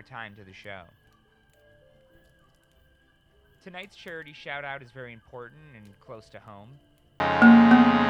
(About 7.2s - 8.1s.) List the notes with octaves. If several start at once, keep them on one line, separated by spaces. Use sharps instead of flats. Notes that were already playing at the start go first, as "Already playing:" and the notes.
Already playing: F2 C#3 G#3 D#4
A#3
B3